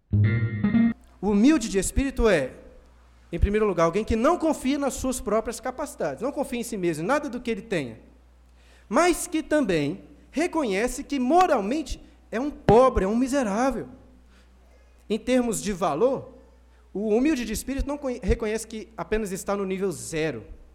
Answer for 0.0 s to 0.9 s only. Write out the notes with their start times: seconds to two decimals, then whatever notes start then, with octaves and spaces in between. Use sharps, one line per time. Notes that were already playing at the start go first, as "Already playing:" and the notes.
0.13 G#2
0.24 A#2
0.64 G#3
0.74 A#3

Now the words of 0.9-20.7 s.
o humilde de espírito é, em primeiro lugar, alguém que não confia nas suas próprias capacidades, não confia em si mesmo, nada do que ele tenha, mas que também reconhece que moralmente é um pobre, é um miserável. Em termos de valor, o humilde de espírito não reconhece que apenas está no nível zero,